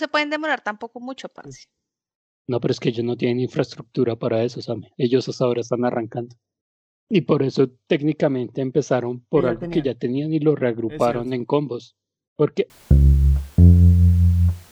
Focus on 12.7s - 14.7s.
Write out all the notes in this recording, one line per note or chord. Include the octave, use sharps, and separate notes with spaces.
C#2
F2